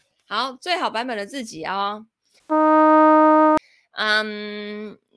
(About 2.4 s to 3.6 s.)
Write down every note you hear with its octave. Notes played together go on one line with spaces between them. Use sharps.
D#4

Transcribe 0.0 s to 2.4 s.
好，最好版本的自己哦。